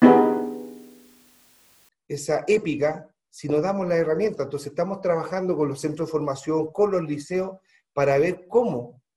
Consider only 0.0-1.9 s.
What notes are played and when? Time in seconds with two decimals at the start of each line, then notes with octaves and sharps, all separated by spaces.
0.02 B3 D4 D#4 G4 G#4 B4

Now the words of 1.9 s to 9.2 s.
esa épica si no damos la herramienta. Entonces estamos trabajando con los centros de formación, con los liceos, para ver cómo